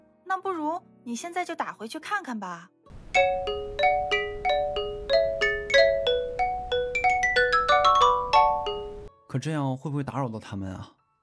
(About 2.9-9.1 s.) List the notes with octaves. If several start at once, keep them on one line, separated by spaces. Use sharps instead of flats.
C#5 F#5 C#7 E7
G#4
D5 F#5
G#4 B6 D7
D5 F#5
G#4
C#5 E5
G#4 A6 C#7
C#7
C#5 E5 G#6 B6
B4
F#5
B4
D7
F#5
C#7
B6
B4 F#6 A6
E6 G#6
D5 F#5 D6 F#6
C#6 E6
C#6
B4 B5 D6
D5 F#5 A5 C#6
G#4